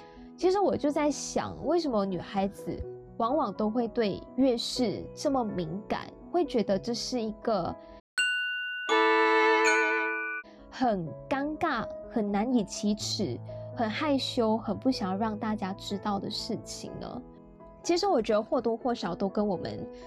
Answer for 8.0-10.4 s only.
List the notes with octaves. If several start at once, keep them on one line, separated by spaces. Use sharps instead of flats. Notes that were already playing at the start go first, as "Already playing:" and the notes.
F#6 F7
E4 A4 D6
F#6 D7 D#7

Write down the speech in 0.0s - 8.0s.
其实我就在想，为什么女孩子往往都会对月事这么敏感，会觉得这是一个